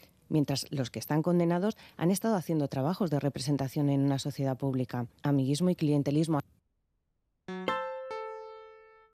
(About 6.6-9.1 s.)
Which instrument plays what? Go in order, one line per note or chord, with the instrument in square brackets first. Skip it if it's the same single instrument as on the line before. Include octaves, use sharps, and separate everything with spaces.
[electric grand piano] F#3
[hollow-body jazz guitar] C5 [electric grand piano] A5 E6 A6
[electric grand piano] A4